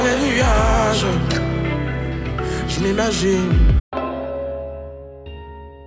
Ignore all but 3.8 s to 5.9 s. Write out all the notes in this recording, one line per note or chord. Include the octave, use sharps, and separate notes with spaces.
D2 C#3 C4 F4 A#4 B4 E5
D2 A#4 A#5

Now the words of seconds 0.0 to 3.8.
les nuages. Je m'imagine